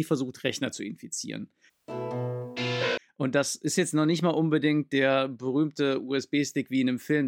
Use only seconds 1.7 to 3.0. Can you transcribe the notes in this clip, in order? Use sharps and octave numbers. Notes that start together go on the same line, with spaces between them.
B2 A3 E4
B2
B2 E4 F4
A#4 C5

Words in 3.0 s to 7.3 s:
Und das ist jetzt noch nicht mal unbedingt der berühmte USB-Stick wie in einem Film,